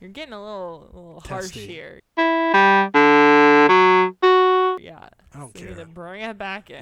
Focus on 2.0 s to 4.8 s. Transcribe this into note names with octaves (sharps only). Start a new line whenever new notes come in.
E4
G3
D3
F#3
F#4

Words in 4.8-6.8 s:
Yeah. I don't So care. to bring it back in.